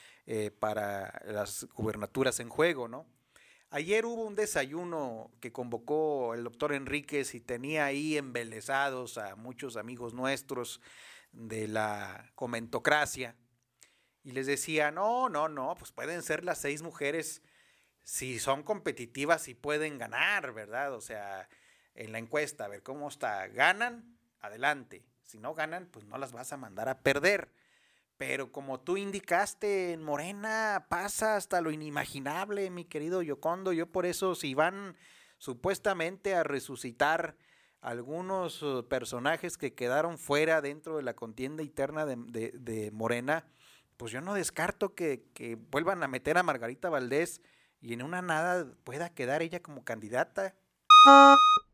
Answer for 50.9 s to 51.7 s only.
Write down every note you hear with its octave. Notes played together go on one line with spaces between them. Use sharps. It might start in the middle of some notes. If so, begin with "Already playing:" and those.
Already playing: D#6
C#4